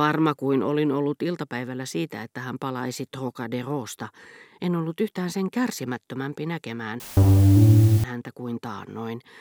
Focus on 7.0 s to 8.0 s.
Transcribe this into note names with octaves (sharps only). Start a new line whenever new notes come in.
G2
A2